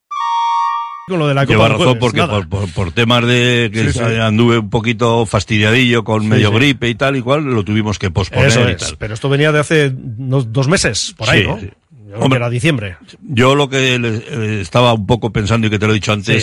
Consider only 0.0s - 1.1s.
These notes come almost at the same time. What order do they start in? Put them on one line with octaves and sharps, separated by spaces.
D6 C#6 A#5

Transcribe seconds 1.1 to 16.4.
con lo de la Copa lleva razón porque por, por, por, temas de que Sí, sí. anduve un poquito fastidiadillo con Sí, medio gripe y tal y cual lo tuvimos que posponer Eso y es, tal pero esto venía de hace unos dos meses, por ahí, ¿no? sí. Yo creo que era diciembre. Yo lo que eh, estaba un poco pensando y que te lo he dicho antes,